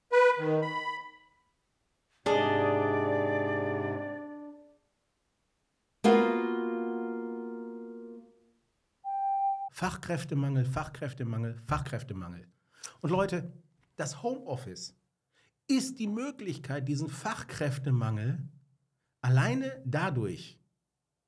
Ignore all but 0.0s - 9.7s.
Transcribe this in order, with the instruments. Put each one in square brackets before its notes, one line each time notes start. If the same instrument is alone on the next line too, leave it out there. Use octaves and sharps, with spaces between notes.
[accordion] B4
D#3
B5
[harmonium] G#2 C3 [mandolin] D4 D#5 [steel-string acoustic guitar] G#4 [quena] D5
[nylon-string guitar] A#3 B3 F4 F#4
[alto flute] G5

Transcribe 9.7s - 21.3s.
Fachkräftemangel, Fachkräftemangel, Fachkräftemangel. Und Leute, das Homeoffice ist die Möglichkeit, diesen Fachkräftemangel alleine dadurch